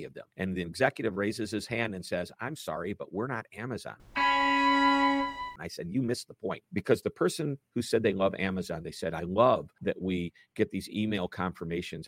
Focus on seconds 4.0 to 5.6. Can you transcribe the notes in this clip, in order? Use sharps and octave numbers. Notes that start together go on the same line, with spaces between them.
C#4 B5